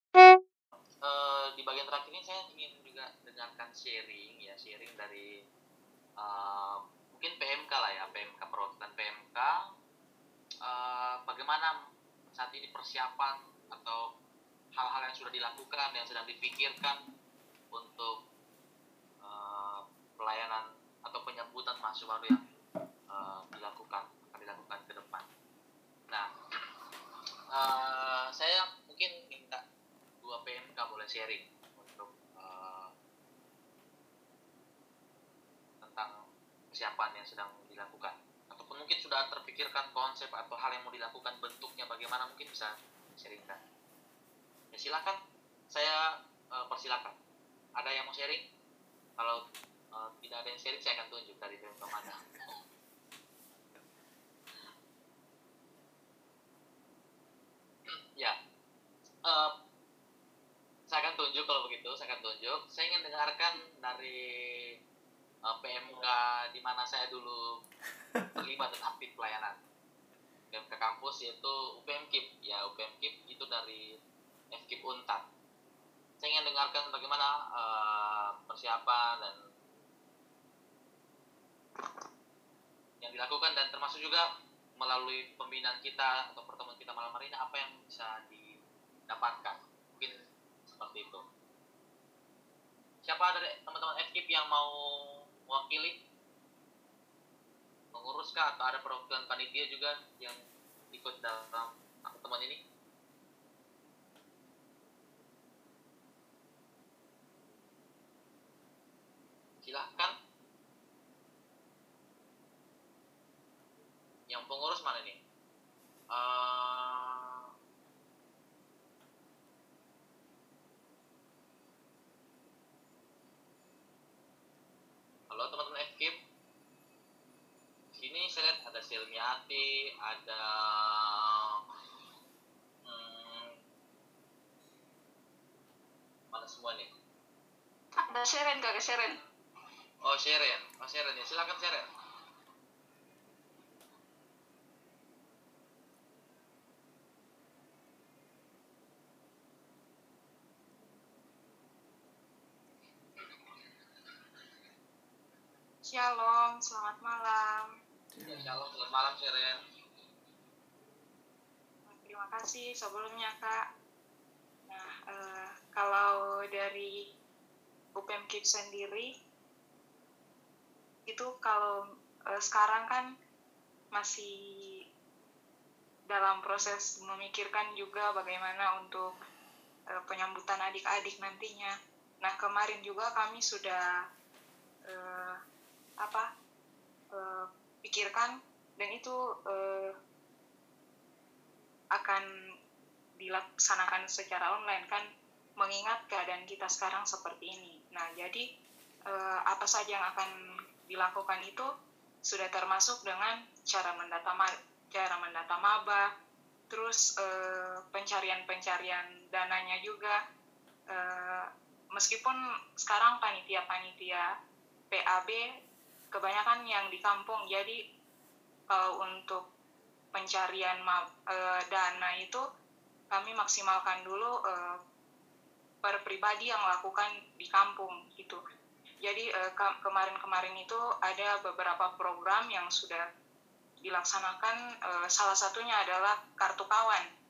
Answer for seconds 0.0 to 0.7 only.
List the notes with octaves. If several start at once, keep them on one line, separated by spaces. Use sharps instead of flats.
F#4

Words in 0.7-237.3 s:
uh, di bagian terakhir ini saya ingin juga dengarkan sharing ya sharing dari uh, mungkin PMK lah ya PMK perwakilan PMK uh, bagaimana saat ini persiapan atau hal-hal yang sudah dilakukan yang sedang dipikirkan untuk uh, pelayanan atau penyambutan mahasiswa baru yang uh, dilakukan akan dilakukan ke depan. Nah, uh, saya mungkin minta dua PMK boleh sharing untuk uh, tentang persiapan yang sedang dilakukan ataupun mungkin sudah terpikirkan konsep atau hal yang mau dilakukan bentuknya bagaimana mungkin bisa sharingkan. Ya silakan, saya uh, persilakan. Ada yang mau sharing? Kalau uh, tidak ada yang sharing, saya akan tunjuk dari PMK mana. ya uh, saya akan tunjuk kalau begitu saya akan tunjuk saya ingin dengarkan dari uh, PMK di mana saya dulu terlibat dan aktif pelayanan. PMK kampus yaitu UPMKIP ya UPMKIP itu dari FKIP Untar saya ingin dengarkan bagaimana uh, persiapan dan yang dilakukan dan termasuk juga melalui pembinaan kita atau pertemuan kita malam hari ini apa yang bisa didapatkan? Mungkin seperti itu. Siapa dari teman-teman FKIP yang mau mewakili. Menguruskah atau ada perwakilan panitia juga yang ikut dalam pertemuan ini? Silahkan. Yang pengurus mana nih? Uh, halo teman-teman FKIP sini saya lihat ada Silmiati ada hmm, mana semua nih? Ada Seren kagak Seren oh Sheren oh Sheren ya. Silakan Sheren Shalom, selamat malam. Ya, shalom, selamat malam, Seren. Terima kasih sebelumnya, Kak. Nah, eh, kalau dari UPM Kip sendiri, itu kalau eh, sekarang kan masih dalam proses memikirkan juga bagaimana untuk eh, penyambutan adik-adik nantinya. Nah kemarin juga kami sudah apa pikirkan dan itu uh, akan dilaksanakan secara online kan mengingat keadaan kita sekarang seperti ini. Nah jadi uh, apa saja yang akan dilakukan itu sudah termasuk dengan cara mendata cara mendata maba, terus pencarian-pencarian dananya juga meskipun sekarang panitia-panitia PAB kebanyakan yang di kampung. Jadi uh, untuk pencarian uh, dana itu kami maksimalkan dulu uh, per pribadi yang melakukan di kampung gitu. Jadi kemarin-kemarin itu ada beberapa program yang sudah dilaksanakan salah satunya adalah kartu kawan.